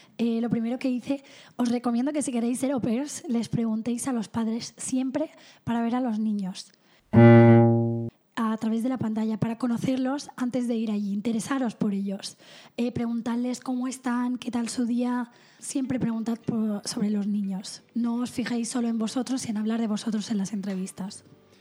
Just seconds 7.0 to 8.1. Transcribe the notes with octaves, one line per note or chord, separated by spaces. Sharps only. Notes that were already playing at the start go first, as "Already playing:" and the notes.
A#2